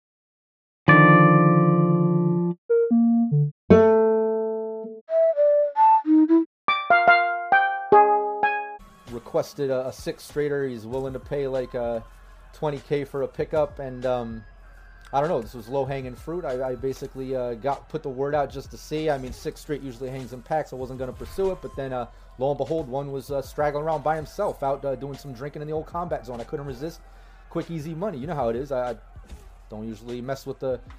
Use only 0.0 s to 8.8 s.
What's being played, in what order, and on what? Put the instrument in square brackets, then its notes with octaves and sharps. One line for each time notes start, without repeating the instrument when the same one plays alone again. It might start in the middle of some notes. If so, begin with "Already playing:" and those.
[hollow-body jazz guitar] D3 D#3 [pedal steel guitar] F3 D5
[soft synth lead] A#4
A#3
D3
[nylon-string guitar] A3
[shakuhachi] E5
D5
A5
D#4
E4
[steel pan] D6
F5
F5
G5
G#4
G#5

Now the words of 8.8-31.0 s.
requested a, a Sixth Streeter. He's willing to pay like uh, 20k for a pickup, and um, I don't know. This was low hanging fruit. I, I basically uh, got put the word out just to see. I mean, Sixth Street usually hangs in packs. I wasn't going to pursue it, but then uh, lo and behold, one was uh, straggling around by himself, out uh, doing some drinking in the old combat zone. I couldn't resist. Quick, easy money. You know how it is. I, I don't usually mess with the